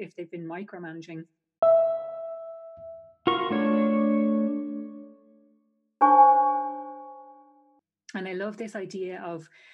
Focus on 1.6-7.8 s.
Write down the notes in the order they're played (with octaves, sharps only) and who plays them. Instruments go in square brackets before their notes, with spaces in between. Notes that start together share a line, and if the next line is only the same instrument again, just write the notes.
[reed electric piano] E5
[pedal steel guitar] F4 F#4 A#4 C#6
A3 D4 C#5
[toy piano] D4 D#4 C5 C#5 G#5 C#6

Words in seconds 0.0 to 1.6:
if they've been micromanaging